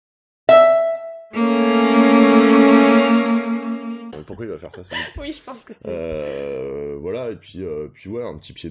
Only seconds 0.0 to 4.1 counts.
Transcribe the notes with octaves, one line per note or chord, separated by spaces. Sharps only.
E5
A3 A#3 C#4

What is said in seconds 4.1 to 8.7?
Pourquoi il va faire ça oui je pense que c'est euh, voilà et puis euh, puis ouais un petit pied